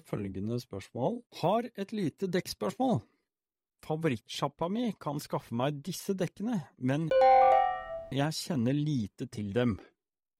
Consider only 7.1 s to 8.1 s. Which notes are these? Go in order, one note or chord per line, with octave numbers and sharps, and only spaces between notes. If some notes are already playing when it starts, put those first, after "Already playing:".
C5
G5
F#5
D6
E5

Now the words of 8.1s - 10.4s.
jeg kjenner lite til dem.